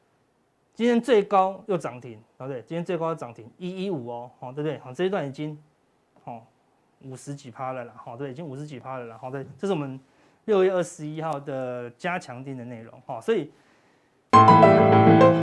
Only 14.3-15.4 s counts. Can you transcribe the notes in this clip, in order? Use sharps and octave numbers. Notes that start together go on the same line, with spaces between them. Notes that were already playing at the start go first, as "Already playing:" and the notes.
A2 C6
E3 B5
G3 E5
A2
A2
E3
C5